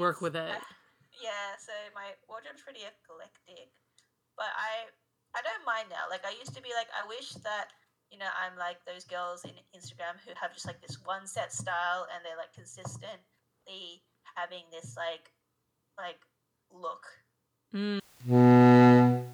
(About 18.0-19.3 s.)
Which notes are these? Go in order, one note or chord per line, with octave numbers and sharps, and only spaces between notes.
B2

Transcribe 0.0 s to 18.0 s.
work with it. I- yeah so my wardrobe's pretty eclectic but i i don't mind now. Like i used to be like i wish that you know i'm like those girls in instagram who have just like this one set style and they're like consistently having this like like look Mm.